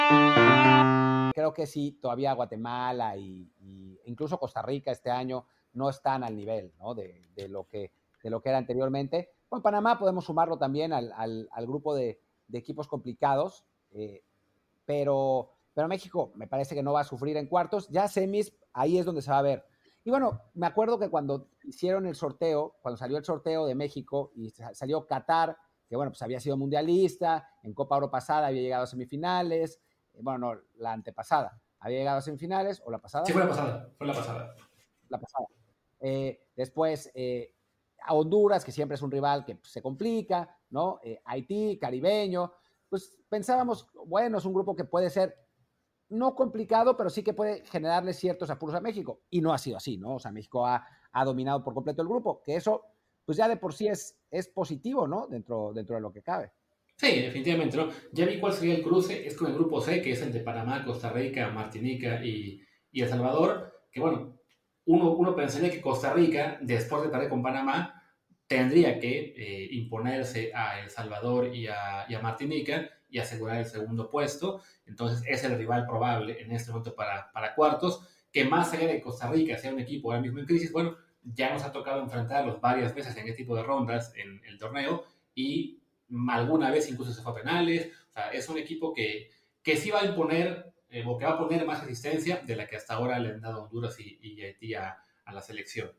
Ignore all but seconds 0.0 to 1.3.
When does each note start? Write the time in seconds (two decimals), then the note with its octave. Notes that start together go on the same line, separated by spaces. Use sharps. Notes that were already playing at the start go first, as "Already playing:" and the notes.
Already playing: D4
0.10 D3
0.36 A#2
0.47 C3
0.64 C3